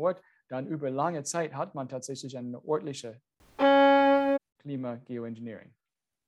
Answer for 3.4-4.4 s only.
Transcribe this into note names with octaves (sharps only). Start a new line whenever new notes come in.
C#4